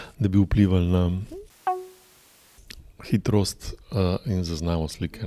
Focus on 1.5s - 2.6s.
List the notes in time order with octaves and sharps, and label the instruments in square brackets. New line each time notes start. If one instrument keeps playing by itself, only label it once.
[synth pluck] F#4